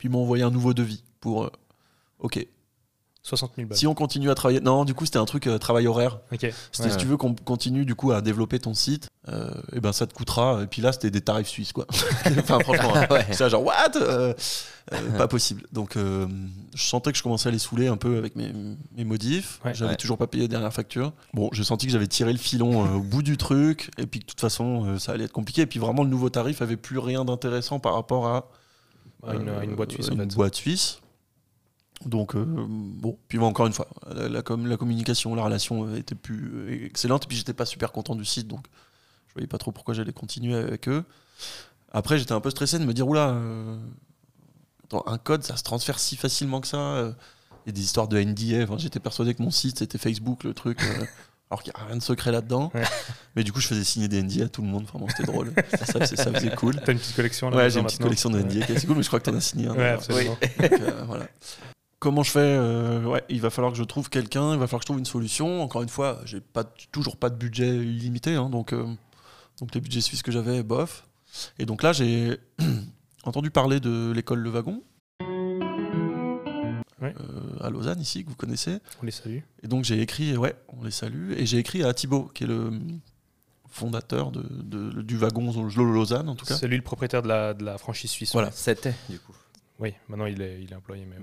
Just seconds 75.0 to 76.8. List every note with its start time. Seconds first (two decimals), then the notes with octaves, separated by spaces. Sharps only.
75.20 F#3
75.61 E4
75.78 G#3
75.93 E3
76.09 B3
76.46 D4
76.63 A#2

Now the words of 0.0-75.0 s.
Puis ils m'ont envoyé un nouveau devis pour. euh, ok. 60 000 balles. Si on continue à travailler. Non, du coup c'était un truc euh, travail horaire. Ok. C'était Ouais, si tu veux qu'on continue du coup à développer ton site, euh, et ben ça te coûtera. Et puis là c'était des tarifs suisses quoi. enfin franchement, Ouais. c'est genre what? Euh, euh, Pas possible. Donc euh, je sentais que je commençais à les saouler un peu avec mes, mes modifs. Ouais. j'avais Ouais. toujours pas payé les dernières factures. Bon, j'ai senti que j'avais tiré le filon euh, au bout du truc et puis que de toute façon euh, ça allait être compliqué. Et puis vraiment le nouveau tarif avait plus rien d'intéressant par rapport à À une, à une boîte suisse, en une fait. boîte suisse. Donc, euh, bon, puis bon, encore une fois, la, la com- la communication, la relation euh, était plus euh, excellente. Et puis, j'étais pas super content du site, donc je voyais pas trop pourquoi j'allais continuer avec eux. Après, j'étais un peu stressé de me dire, oula, euh, un code, ça se transfère si facilement que ça. euh. Il y a des histoires de NDA. Enfin, j'étais persuadé que mon site, c'était Facebook, le truc. Alors qu'il n'y a rien de secret là-dedans. Ouais. Mais du coup, je faisais signer des NDA à tout le monde. Vraiment, c'était drôle. ça, ça, faisait- ça faisait cool. T'as une petite collection là Ouais, j'ai une petite collection de NDA qui est assez cool, mais je crois que t'en as signé un. Ouais. Donc, euh, voilà. Comment je fais euh, ouais, Il va falloir que je trouve quelqu'un, il va falloir que je trouve une solution. Encore une fois, j'ai pas, toujours pas de budget illimité, hein, donc, euh, donc les budgets suisses que j'avais, bof. Et donc là, j'ai entendu parler de l'école Le Wagon